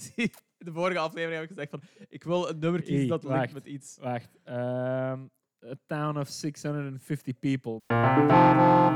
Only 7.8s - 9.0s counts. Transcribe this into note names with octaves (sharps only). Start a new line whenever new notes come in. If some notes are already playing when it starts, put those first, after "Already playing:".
A#2
C3
D3
C3 D#3 F3
F3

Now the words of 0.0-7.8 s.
de vorige aflevering heb ik gezegd van ik wil een nummer kiezen Hey, dat wacht. met iets. Wacht. ehm, a town of 650 people.